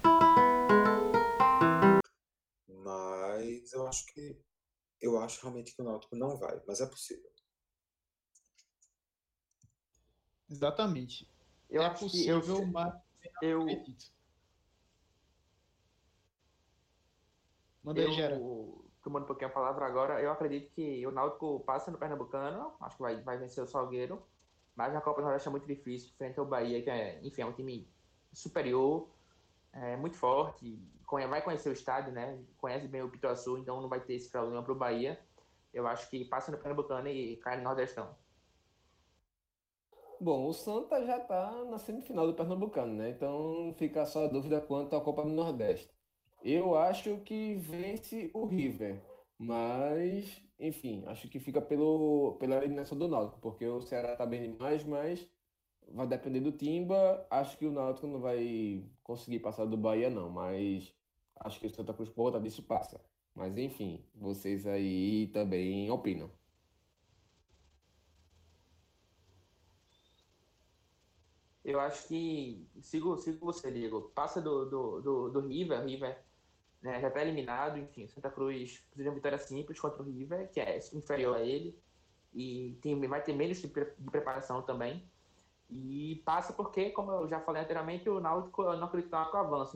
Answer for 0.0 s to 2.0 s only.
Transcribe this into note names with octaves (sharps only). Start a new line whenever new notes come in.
E4
E4
B3
G#3
A4
A#4
C4
E3
G3